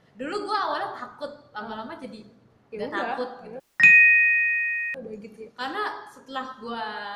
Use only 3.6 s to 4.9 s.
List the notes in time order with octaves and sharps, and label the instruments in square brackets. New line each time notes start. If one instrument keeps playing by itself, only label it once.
[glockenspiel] A#6 D#7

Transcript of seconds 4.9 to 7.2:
udah gitu ya. karena setelah gua